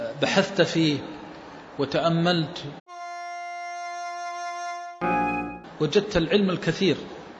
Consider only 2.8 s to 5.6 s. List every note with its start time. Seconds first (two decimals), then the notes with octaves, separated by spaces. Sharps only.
2.89 F4
5.01 A#1 F3 F#3 G#5